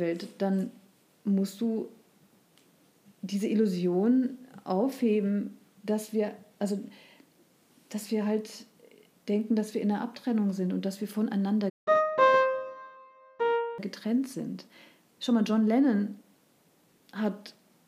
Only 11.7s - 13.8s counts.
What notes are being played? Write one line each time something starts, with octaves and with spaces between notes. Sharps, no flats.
D#5
C5
A#4